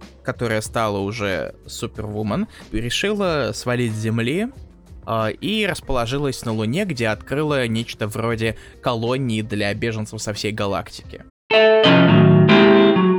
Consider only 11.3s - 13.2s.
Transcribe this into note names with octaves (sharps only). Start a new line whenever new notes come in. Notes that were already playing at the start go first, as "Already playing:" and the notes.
A4 E5
C2 F3 C#4 B4 D#5
A2 D#3 F#3
G#3 A#3 C4 E4 G4
F#3